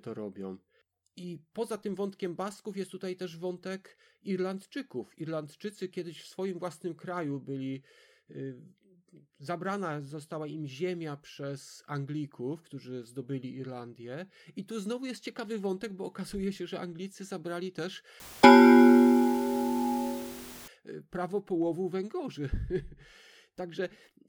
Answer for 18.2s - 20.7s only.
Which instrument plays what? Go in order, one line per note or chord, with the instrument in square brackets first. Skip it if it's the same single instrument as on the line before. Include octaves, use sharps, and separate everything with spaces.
[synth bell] B3 F4 G4 C#5 G#5 A5